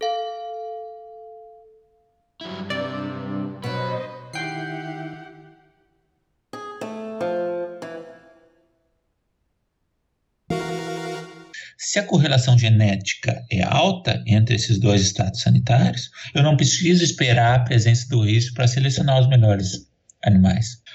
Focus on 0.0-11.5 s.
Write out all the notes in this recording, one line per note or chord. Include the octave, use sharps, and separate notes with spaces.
A4 F5
G2 F#3 E4
C3 D5
B2 F#3 B4 C5 D#5
D#3 E4 G4 F#5 G5 C7
G#4
A3
F3
E3
E3 F#4 A#4 F5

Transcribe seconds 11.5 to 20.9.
Se a correlação genética é alta entre esses dois estados sanitários, eu não preciso esperar a presença do risco para selecionar os melhores animais.